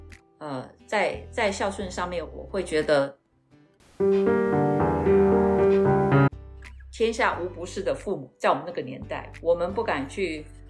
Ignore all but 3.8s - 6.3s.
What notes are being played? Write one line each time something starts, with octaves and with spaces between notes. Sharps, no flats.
G3
A#3
D3
E2
G3
A#3
G3
C#2
C#3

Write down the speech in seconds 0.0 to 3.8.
呃，在在孝顺上面，我会觉得